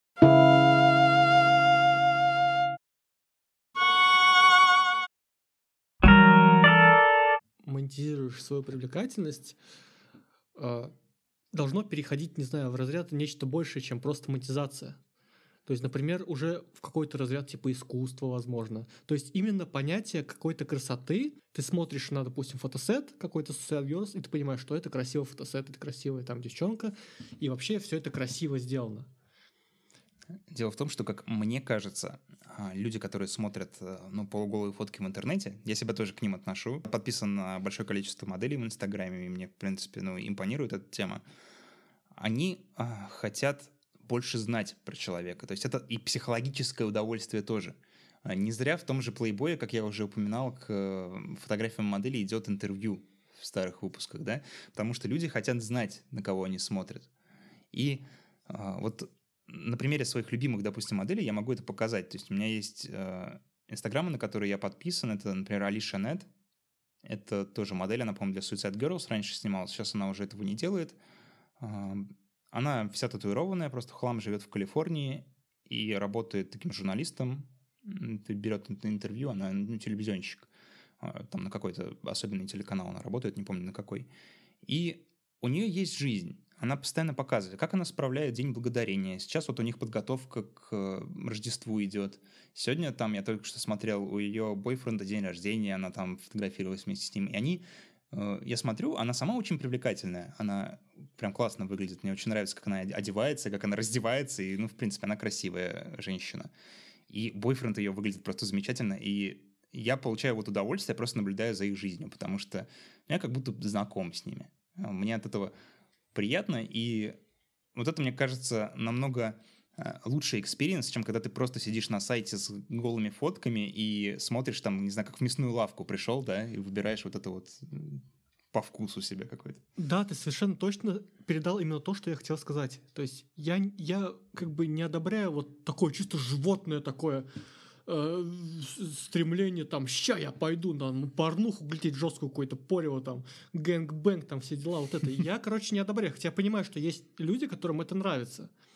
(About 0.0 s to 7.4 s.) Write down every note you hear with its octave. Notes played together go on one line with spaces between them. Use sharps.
C#3 E4 F5
F#5 C#6
E3 F#3 G3 A#4
A4 A#4 D5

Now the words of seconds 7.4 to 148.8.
монетизируешь свою привлекательность, э, должно переходить, не знаю, в разряд нечто большее, чем просто монетизация. То есть, например, уже в какой-то разряд типа искусства, возможно. То есть именно понятие какой-то красоты, ты смотришь на, допустим, фотосет какой-то social yours, и ты понимаешь, что это красивый фотосет, это красивая там девчонка, и вообще все это красиво сделано. Дело в том, что, как мне кажется, а, люди, которые смотрят э, ну, полуголые фотки в интернете, я себя тоже к ним отношу, подписан на большое количество моделей в Инстаграме, и мне, в принципе, ну, импонирует эта тема, они а, хотят больше знать про человека. То есть это и психологическое удовольствие тоже. А, не зря в том же Playboy, как я уже упоминал, к э, фотографиям модели идет интервью в старых выпусках, да, потому что люди хотят знать, на кого они смотрят. И а, вот на примере своих любимых, допустим, моделей я могу это показать. То есть у меня есть э, инстаграмы, на которые я подписан. Это, например, Алиша Нет. Это тоже модель, она, по-моему, для Suicide Girls раньше снималась. Сейчас она уже этого не делает. Э, она вся татуированная, просто в хлам живет в Калифорнии и работает таким журналистом. Берет интервью, она ну, телевизионщик. Э, там на какой-то особенный телеканал она работает, не помню на какой. И у нее есть жизнь она постоянно показывает, как она справляет День Благодарения. Сейчас вот у них подготовка к Рождеству идет. Сегодня там, я только что смотрел, у ее бойфренда день рождения, она там фотографировалась вместе с ним. И они, э, я смотрю, она сама очень привлекательная. Она прям классно выглядит. Мне очень нравится, как она одевается, как она раздевается. И, ну, в принципе, она красивая женщина. И бойфренд ее выглядит просто замечательно. И я получаю вот удовольствие, просто наблюдая за их жизнью, потому что я как будто знаком с ними. Мне от этого приятно, и вот это, мне кажется, намного э, лучший experience, чем когда ты просто сидишь на сайте с голыми фотками и смотришь там, не знаю, как в мясную лавку пришел, да, и выбираешь вот это вот по вкусу себе какой-то. Да, ты совершенно точно передал именно то, что я хотел сказать. То есть я, я как бы не одобряю вот такое чисто животное такое э, стремление там, ща я пойду на порнуху глядеть жесткую какую-то порево там, gang-bang, там все дела, вот это. Я, короче, не одобряю, хотя я понимаю, что есть люди, которым это нравится.